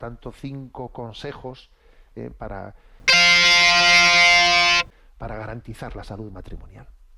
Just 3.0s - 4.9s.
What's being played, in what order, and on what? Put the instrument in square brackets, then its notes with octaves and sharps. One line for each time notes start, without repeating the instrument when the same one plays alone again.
[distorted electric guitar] C5 F5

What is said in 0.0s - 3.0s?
tanto cinco consejos para,